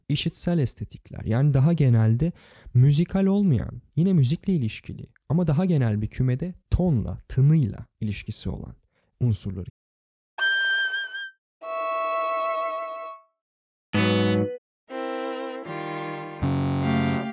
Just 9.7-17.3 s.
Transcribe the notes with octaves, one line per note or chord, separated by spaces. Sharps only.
G6
E5 C#6
G#2 F#3 B3
C4 E4 A#4
D#3 G3 F4
F#2 C#3
A3 G4 F5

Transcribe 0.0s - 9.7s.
işitsel estetikler yani daha genelde müzikal olmayan yine müzikle ilişkili ama daha genel bir kümede tonla, tınıyla ilişkisi olan unsurları